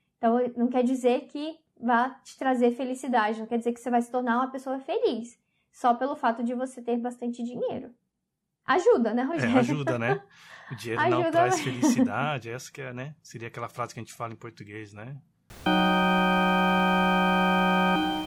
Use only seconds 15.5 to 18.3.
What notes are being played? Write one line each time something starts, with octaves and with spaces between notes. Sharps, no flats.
F#3 D#4 G5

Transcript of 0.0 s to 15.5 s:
então não quer dizer que vá te trazer felicidade, não quer dizer que você vai se tornar uma pessoa feliz, só pelo fato de você ter bastante dinheiro. Ajuda, né, é, Rogério? É, ajuda, né? O dinheiro ajuda não traz felicidade, essa que é, né? Seria aquela frase que a gente fala em português, né?